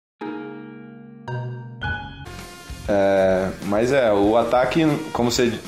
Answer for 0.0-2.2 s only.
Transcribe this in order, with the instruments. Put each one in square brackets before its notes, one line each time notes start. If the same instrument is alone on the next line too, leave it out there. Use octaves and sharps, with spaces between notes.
[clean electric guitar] C#2 A#3 [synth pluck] D#4 G#4 G#5
[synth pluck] B2 A#5 G6
[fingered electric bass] F#1 D#2 C#3 [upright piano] G#5 F#6 G7